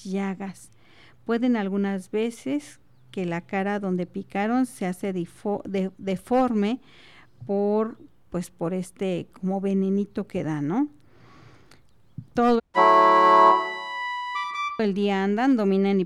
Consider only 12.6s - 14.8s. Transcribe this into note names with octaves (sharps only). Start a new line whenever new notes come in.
F#3 A3 E4 B5
D6
D6